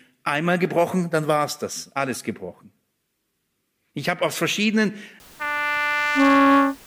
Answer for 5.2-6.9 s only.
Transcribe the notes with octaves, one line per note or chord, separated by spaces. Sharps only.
D4
C#4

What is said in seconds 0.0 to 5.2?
einmal gebrochen, dann war es das. Alles gebrochen. Ich habe aus verschiedenen